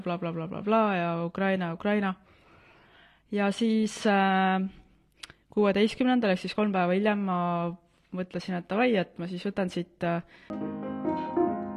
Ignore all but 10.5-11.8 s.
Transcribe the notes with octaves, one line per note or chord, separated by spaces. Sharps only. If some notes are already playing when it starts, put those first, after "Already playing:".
Already playing: G#3 C4 D#4
D#3
C4
F3 D#4
C4
F4
G#3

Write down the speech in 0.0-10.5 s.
blablabla bla, bla, bla, bla ja Ukraina, Ukraina. ja siis äh, kuueteistkümnendal ehk siis kolm päeva hiljem ma mõtlesin, et davai, et ma siis võtan siit äh,